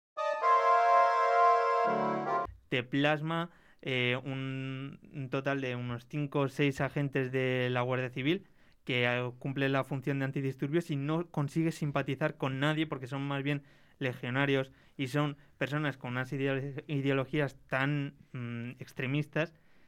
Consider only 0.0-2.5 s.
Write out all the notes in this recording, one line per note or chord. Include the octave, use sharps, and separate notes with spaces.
D5 D#5 A5 D6 D#6
A#4 C5 C#5 E5 F5 C6
D3 F#3 A3 E4
C4 F4 G4 A#4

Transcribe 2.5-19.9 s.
Te plasma eh, un, total de unos 5 o 6 agentes de la Guardia Civil que eh, cumple la función de antidisturbios y no consigue simpatizar con nadie porque son más bien legionarios y son personas con unas ideo- ideologías tan mm, extremistas